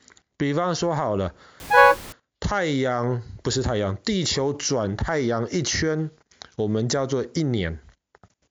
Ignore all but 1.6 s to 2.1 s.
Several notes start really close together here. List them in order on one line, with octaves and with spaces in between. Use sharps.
G#5 B4 C#5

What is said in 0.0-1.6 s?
比方说好了，